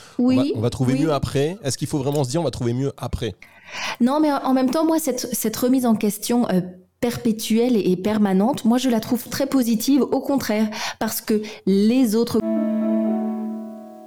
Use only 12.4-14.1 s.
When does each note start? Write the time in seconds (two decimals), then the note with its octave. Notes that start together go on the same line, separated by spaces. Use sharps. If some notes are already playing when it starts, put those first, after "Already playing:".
Already playing: A3 E4
12.56 D#4
12.81 E4
13.06 F#4